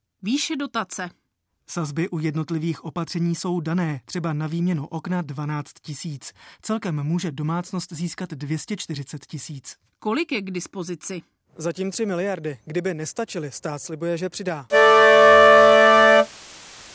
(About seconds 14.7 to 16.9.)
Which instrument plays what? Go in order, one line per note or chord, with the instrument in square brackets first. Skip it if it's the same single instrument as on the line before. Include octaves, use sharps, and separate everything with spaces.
[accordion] A3 D5